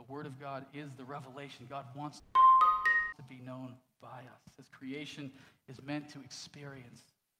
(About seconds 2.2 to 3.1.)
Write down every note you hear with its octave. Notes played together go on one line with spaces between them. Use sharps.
C6
D#6
A#6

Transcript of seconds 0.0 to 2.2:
Word of God is the revelation. God wants